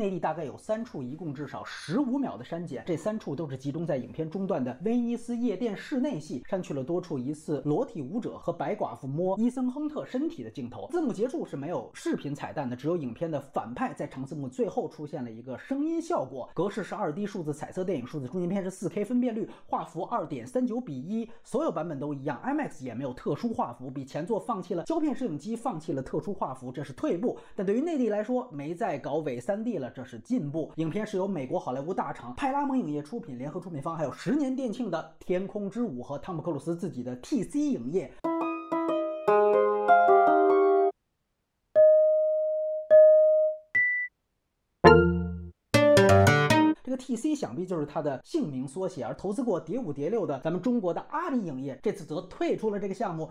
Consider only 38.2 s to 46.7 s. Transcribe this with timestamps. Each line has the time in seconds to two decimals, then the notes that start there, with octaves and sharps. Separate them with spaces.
38.24 E4
38.41 D#6
38.72 E4
38.88 D#5
39.28 G#3
39.53 C5
39.88 F5
40.08 G4
40.27 D#4
40.50 C#6
41.76 D#5
42.91 D#5
43.75 B6
44.84 E2 F3 F4 A4 A#4 F6
45.74 D4
45.97 G3
46.09 G2
46.27 D3
46.50 D#4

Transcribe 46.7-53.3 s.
这个 TC 想必就是他的姓名缩写。而投资过《碟五》《碟六》的咱们中国的阿里影业，这次则退出了这个项目。